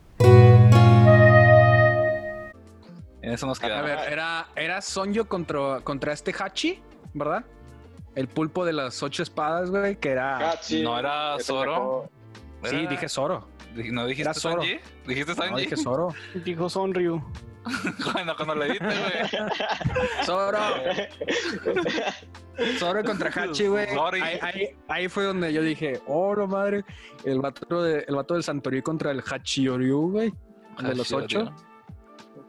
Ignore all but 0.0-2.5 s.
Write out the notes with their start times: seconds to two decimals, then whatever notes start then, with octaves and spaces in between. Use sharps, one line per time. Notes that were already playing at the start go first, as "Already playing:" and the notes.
0.20 G2 A#2 G#3 F#4 B4
0.72 C#4 F4
1.06 D#5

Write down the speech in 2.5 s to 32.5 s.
En eso nos A quedamos. ver, era, era Sonjo contra, contra este Hachi, ¿verdad? El pulpo de las ocho espadas, güey, que era. Hachi, No era Zoro. Sí, Era- dije Zoro. ¿No dijiste era Zoro. Sanji? ¿Dijiste No, Sanji? dije Zoro. Dijo Sonryu. bueno, cuando le diste, güey. Zoro. Zoro contra Hachi, güey. Sorry. Ahí, ahí- ahí fue donde yo dije, oro madre. El vato, de, el vato del Santorí contra el Hachioryu, güey. De los ocho.